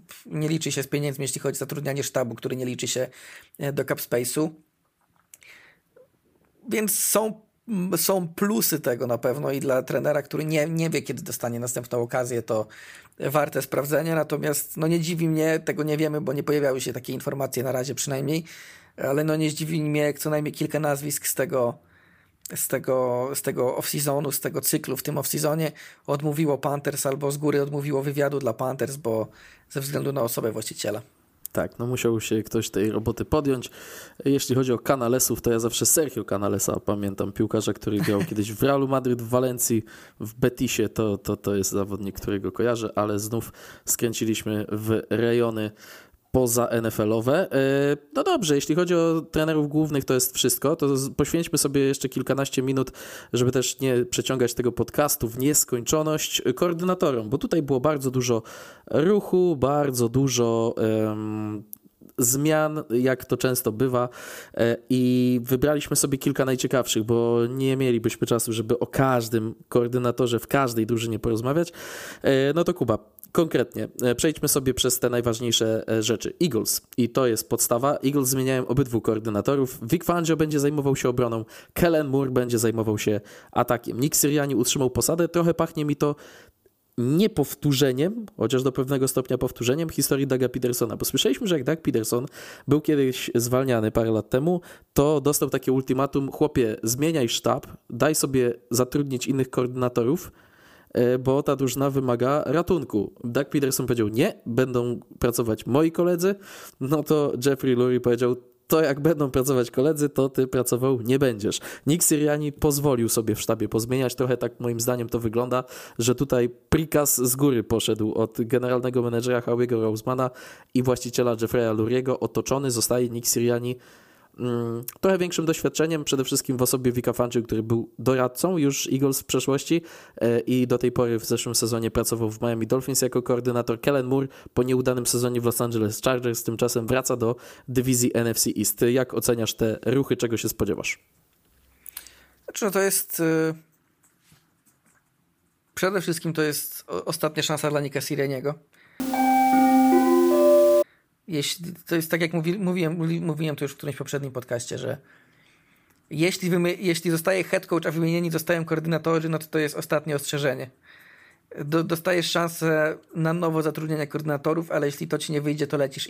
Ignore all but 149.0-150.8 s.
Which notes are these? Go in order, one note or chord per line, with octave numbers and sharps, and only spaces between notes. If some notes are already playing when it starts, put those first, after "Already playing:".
Already playing: C4
G5
C4
F4
D5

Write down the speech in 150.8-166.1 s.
Jeśli, to jest tak jak mówi, mówiłem, mówiłem to już w którymś poprzednim podcaście, że jeśli, jeśli zostaje head coach, a wymienieni zostają koordynatorzy, no to to jest ostatnie ostrzeżenie. Do, dostajesz szansę na nowo zatrudnienia koordynatorów, ale jeśli to ci nie wyjdzie, to lecisz